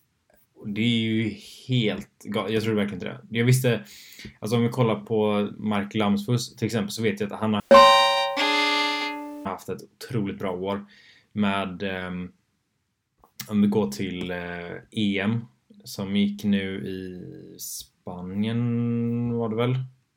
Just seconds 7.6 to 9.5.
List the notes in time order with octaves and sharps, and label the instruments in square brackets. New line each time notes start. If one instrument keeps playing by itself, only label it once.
[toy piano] C#5 C6 [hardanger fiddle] G5 A#5
[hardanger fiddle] D4 G#4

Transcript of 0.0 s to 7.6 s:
Det är ju helt galet. Jag trodde verkligen inte det. Jag visste... Alltså om vi kollar på Mark Lamsfuss till exempel så vet jag att han har